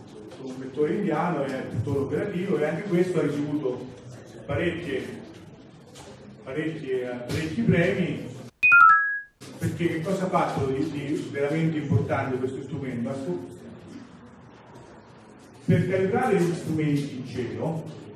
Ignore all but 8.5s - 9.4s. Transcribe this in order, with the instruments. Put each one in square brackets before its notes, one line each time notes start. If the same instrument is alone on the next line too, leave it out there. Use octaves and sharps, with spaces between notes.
[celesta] D#7
F6
E6
G#6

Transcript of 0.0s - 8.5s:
con un vettore indiano e è tuttora operativo e anche questo ha ricevuto parecchi, parecchi premi